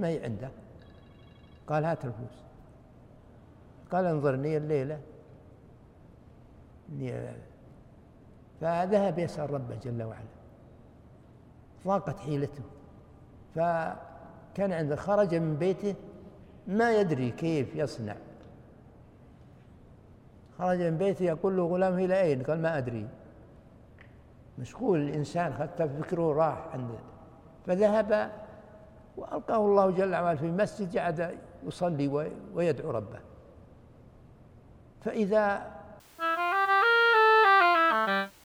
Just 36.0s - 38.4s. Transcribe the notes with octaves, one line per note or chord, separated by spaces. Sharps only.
E4
F4
G4
G4
A#4
A4
G4
F4
E4
A3
G3